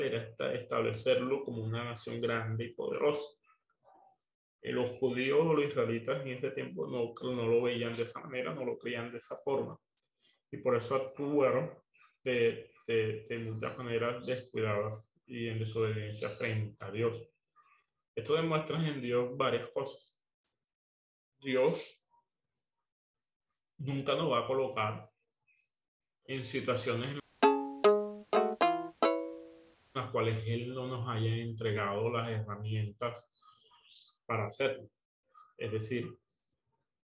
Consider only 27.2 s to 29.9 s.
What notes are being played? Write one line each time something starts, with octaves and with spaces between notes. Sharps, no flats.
C#4 G#4 A5
G#3
G#3 A3 F#4
E3 F4
E4 B4 C#5